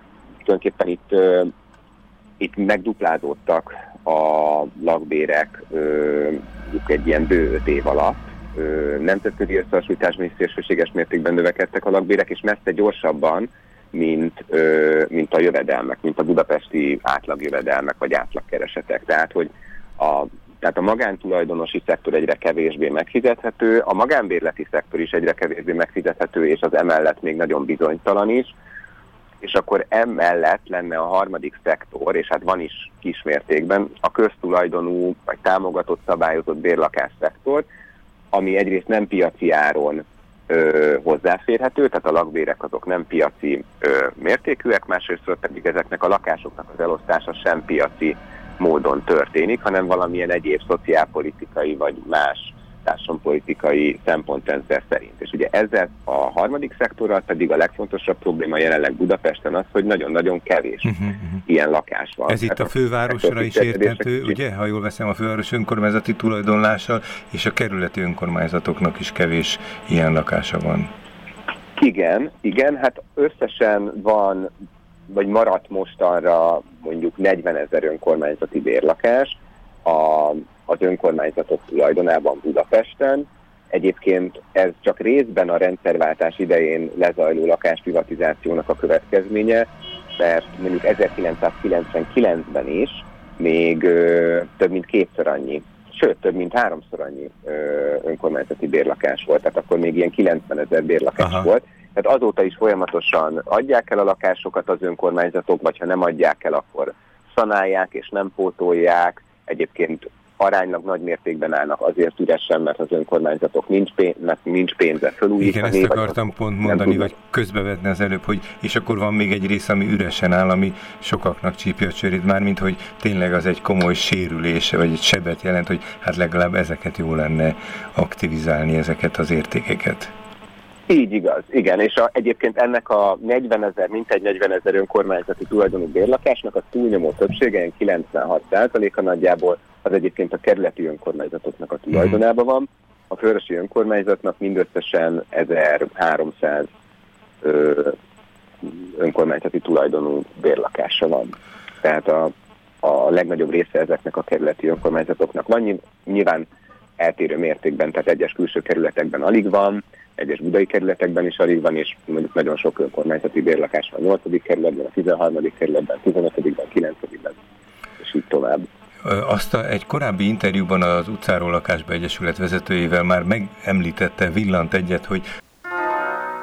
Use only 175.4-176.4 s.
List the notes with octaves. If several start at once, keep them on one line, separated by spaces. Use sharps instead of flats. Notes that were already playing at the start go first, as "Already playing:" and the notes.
F4
F3
D#4
B3
F#3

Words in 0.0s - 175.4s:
tulajdonképpen itt, itt megduplázódtak a lakbérek egy ilyen bő öt év alatt. Nemzetközi összehasonlításban is szélsőséges mértékben növekedtek a lakbérek, és messze gyorsabban, mint, mint a jövedelmek, mint a budapesti átlagjövedelmek vagy átlagkeresetek. Tehát, hogy a, tehát a magántulajdonosi szektor egyre kevésbé megfizethető, a magánbérleti szektor is egyre kevésbé megfizethető, és az emellett még nagyon bizonytalan is és akkor emellett lenne a harmadik szektor, és hát van is kismértékben, a köztulajdonú vagy támogatott szabályozott bérlakás szektor, ami egyrészt nem piaci áron ö, hozzáférhető, tehát a lakbérek azok nem piaci ö, mértékűek, másrészt pedig ezeknek a lakásoknak az elosztása sem piaci módon történik, hanem valamilyen egyéb szociálpolitikai vagy más társadalompolitikai szempontrendszer szerint. És ugye ezzel a harmadik szektorral pedig a legfontosabb probléma jelenleg Budapesten az, hogy nagyon-nagyon kevés uh-huh, uh-huh. ilyen lakás van. Ez itt a fővárosra is érthető, ugye? Ha jól veszem, a főváros önkormányzati tulajdonlással és a kerületi önkormányzatoknak is kevés ilyen lakása van. Igen, igen, hát összesen van, vagy maradt mostanra mondjuk 40 ezer önkormányzati bérlakás, a az önkormányzatok tulajdonában Budapesten. Egyébként ez csak részben a rendszerváltás idején lezajló lakásprivatizációnak a következménye, mert mondjuk 1999-ben is még ö, több mint kétszer annyi, sőt, több mint háromszor annyi ö, önkormányzati bérlakás volt, tehát akkor még ilyen 90 ezer bérlakás Aha. volt. Tehát azóta is folyamatosan adják el a lakásokat az önkormányzatok, vagy ha nem adják el, akkor szanálják és nem pótolják. Egyébként aránylag nagy mértékben állnak azért üresen, mert az önkormányzatok nincs, pénz, nincs pénze felújítani. Igen, ezt akartam pont mondani, vagy közbevetni az előbb, hogy és akkor van még egy rész, ami üresen áll, ami sokaknak csípja a csörét, mármint hogy tényleg az egy komoly sérülése, vagy egy sebet jelent, hogy hát legalább ezeket jó lenne aktivizálni, ezeket az értékeket. Így igaz, igen, és a, egyébként ennek a 40 ezer, mintegy 40 ezer önkormányzati tulajdonú bérlakásnak a túlnyomó többsége, 96%-a nagyjából az egyébként a kerületi önkormányzatoknak a tulajdonában van. A főrösi önkormányzatnak mindösszesen 1300 ö, önkormányzati tulajdonú bérlakása van. Tehát a, a legnagyobb része ezeknek a kerületi önkormányzatoknak van. Nyilván eltérő mértékben, tehát egyes külső kerületekben alig van, egyes budai kerületekben is alig van, és mondjuk nagyon sok önkormányzati bérlakás van a 8. kerületben, a 13. kerületben, a 15. 9. és így tovább. Azt a, egy korábbi interjúban az Utcáról Lakásba Egyesület vezetőjével már megemlítette, villant egyet, hogy,